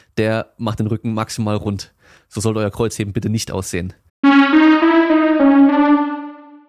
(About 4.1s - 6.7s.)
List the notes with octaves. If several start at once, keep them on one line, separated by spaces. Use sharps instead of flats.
C#4
D#4
E4
D#4
C#4
D4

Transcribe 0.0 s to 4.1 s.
der macht den Rücken maximal rund. So sollte euer Kreuzheben bitte nicht aussehen.